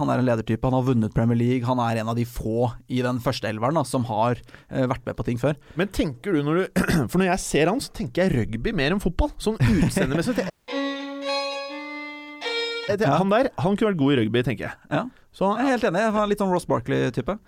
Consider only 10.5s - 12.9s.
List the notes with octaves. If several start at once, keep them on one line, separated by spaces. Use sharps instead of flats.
C#4
C#5 G#5
D4
A#4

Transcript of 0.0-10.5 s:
Han er en ledertype. Han har vunnet Premier League. Han er en av de få i den første elveren da, som har eh, vært med på ting før. Men tenker du når du For når jeg ser han, så tenker jeg rugby mer enn fotball. Sånn utseendemessig.